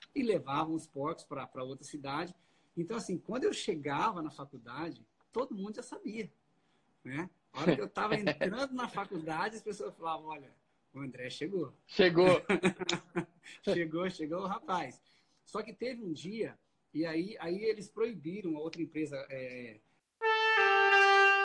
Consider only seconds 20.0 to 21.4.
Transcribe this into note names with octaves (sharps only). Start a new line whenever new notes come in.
A4
G4
G4